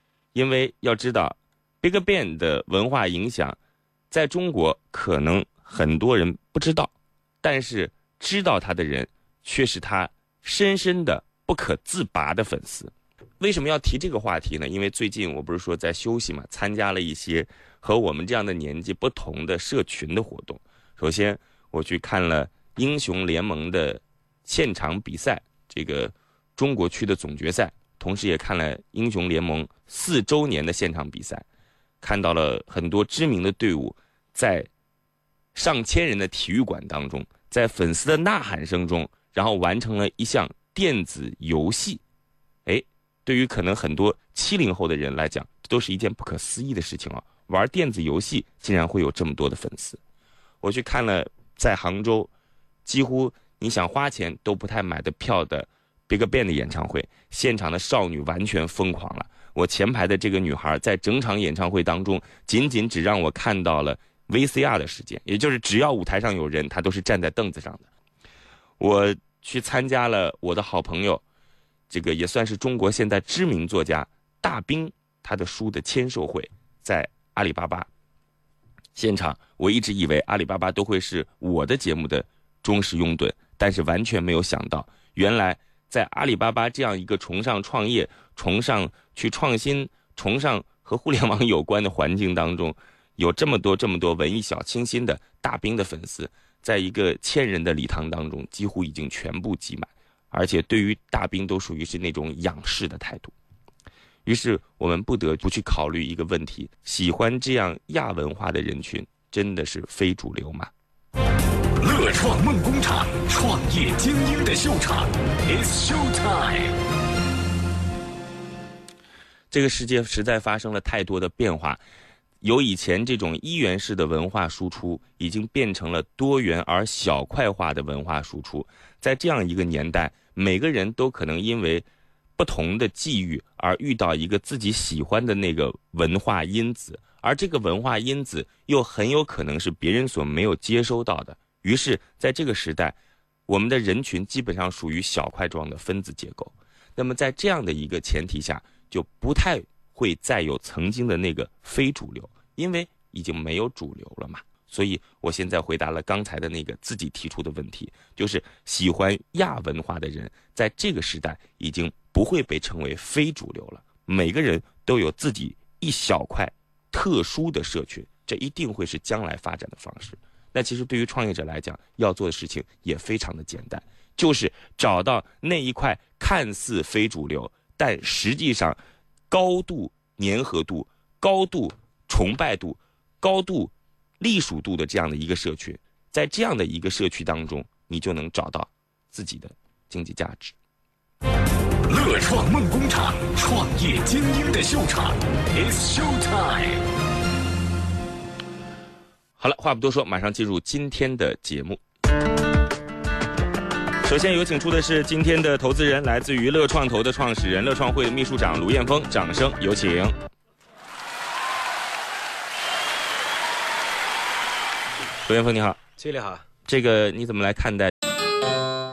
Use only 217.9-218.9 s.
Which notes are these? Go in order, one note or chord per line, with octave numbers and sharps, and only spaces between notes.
D4
G#4
C3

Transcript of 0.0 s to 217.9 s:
因为要知道，Big Bang 的文化影响，在中国可能很多人不知道，但是。知道他的人，却是他深深的不可自拔的粉丝。为什么要提这个话题呢？因为最近我不是说在休息嘛，参加了一些和我们这样的年纪不同的社群的活动。首先，我去看了英雄联盟的现场比赛，这个中国区的总决赛，同时也看了英雄联盟四周年的现场比赛，看到了很多知名的队伍在上千人的体育馆当中。在粉丝的呐喊声中，然后完成了一项电子游戏，哎，对于可能很多七零后的人来讲，都是一件不可思议的事情啊！玩电子游戏竟然会有这么多的粉丝。我去看了在杭州，几乎你想花钱都不太买的票的 BigBang 的演唱会，现场的少女完全疯狂了。我前排的这个女孩，在整场演唱会当中，仅仅只让我看到了。VCR 的时间，也就是只要舞台上有人，他都是站在凳子上的。我去参加了我的好朋友，这个也算是中国现在知名作家大兵他的书的签售会，在阿里巴巴现场。我一直以为阿里巴巴都会是我的节目的忠实拥趸，但是完全没有想到，原来在阿里巴巴这样一个崇尚创业、崇尚去创新、崇尚和互联网有关的环境当中。有这么多这么多文艺小清新的大兵的粉丝，在一个千人的礼堂当中，几乎已经全部挤满，而且对于大兵都属于是那种仰视的态度。于是我们不得不去考虑一个问题：喜欢这样亚文化的人群，真的是非主流吗？乐创梦工厂，创业精英的秀场，It's Show Time。这个世界实在发生了太多的变化。由以前这种一元式的文化输出，已经变成了多元而小块化的文化输出。在这样一个年代，每个人都可能因为不同的际遇而遇到一个自己喜欢的那个文化因子，而这个文化因子又很有可能是别人所没有接收到的。于是，在这个时代，我们的人群基本上属于小块状的分子结构。那么，在这样的一个前提下，就不太。会再有曾经的那个非主流，因为已经没有主流了嘛。所以我现在回答了刚才的那个自己提出的问题，就是喜欢亚文化的人，在这个时代已经不会被称为非主流了。每个人都有自己一小块特殊的社群，这一定会是将来发展的方式。那其实对于创业者来讲，要做的事情也非常的简单，就是找到那一块看似非主流，但实际上。高度粘合度、高度崇拜度、高度隶属度的这样的一个社区，在这样的一个社区当中，你就能找到自己的经济价值。乐创梦工厂，创业精英的秀场，It's Show Time。好了，话不多说，马上进入今天的节目。首先有请出的是今天的投资人，来自于乐创投的创始人、乐创会的秘书长卢彦峰，掌声有请。卢彦峰你好，崔丽好，这个你怎么来看待？